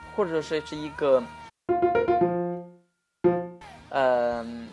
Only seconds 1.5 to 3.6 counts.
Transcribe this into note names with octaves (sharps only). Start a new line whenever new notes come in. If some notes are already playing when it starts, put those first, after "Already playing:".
F4
F4
A#4
F4
F3
F3